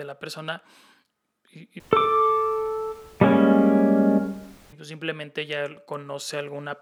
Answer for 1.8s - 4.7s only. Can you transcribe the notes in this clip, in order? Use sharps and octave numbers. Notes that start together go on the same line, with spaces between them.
A4 D6
G3 G#3 A#3 C#4